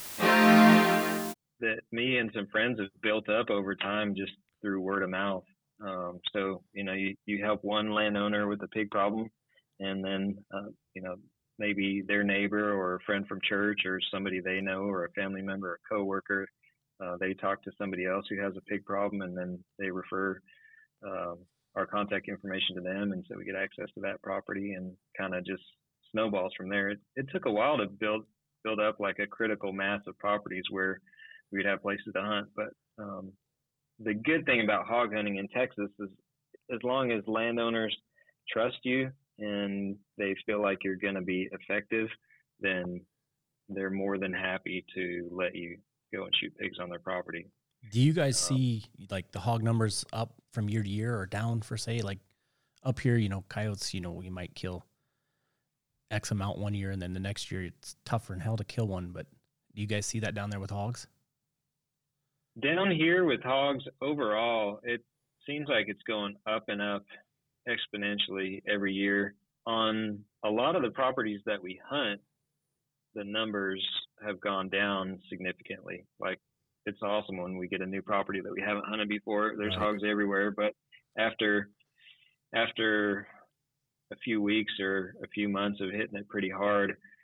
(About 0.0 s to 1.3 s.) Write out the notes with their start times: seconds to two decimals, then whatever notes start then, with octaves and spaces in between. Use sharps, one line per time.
0.18 F3 A3 D#4 F4 G4